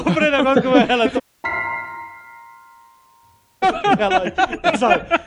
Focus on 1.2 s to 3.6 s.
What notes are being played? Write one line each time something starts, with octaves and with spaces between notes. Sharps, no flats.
A#5 C6 F6 B6 C7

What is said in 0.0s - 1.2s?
Comprei negócio com o meu relógio.